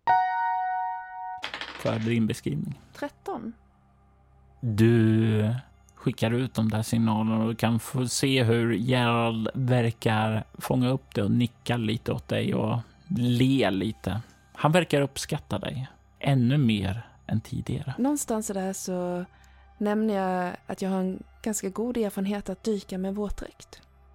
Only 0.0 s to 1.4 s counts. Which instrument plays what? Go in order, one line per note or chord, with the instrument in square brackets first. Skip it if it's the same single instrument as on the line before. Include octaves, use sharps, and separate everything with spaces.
[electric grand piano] F#5 A#5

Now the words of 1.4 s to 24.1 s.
för din beskrivning. 13. Du skickar ut de där signalerna och du kan få se hur Gerald verkar fånga upp det och nicka lite åt dig och le lite. Han verkar uppskatta dig ännu mer än tidigare. Någonstans där så nämner jag att jag har en ganska god erfarenhet att dyka med våtdräkt.